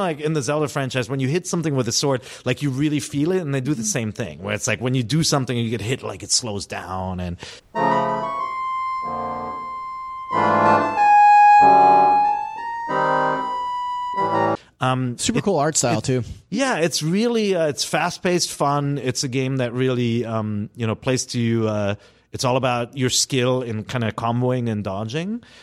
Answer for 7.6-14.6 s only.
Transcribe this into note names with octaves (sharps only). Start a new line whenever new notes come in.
C#3 F3 A3 A#5
B5
B5
C#6
C6
F2 D3 F3 A#3
G#2 E3 A3 D4 F4 B5
A5
A5
G#5
F#2 D3 G3
A5
A#5
D#3 G3 C4 D#4 B5
A2 E3 G3 B5
A#5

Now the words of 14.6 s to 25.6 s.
um Super cool art style too. yeah, it's really uh, it's fast paced, fun. It's a game that really um, you know plays to you. Uh, it's all about your skill in kind of comboing and dodging.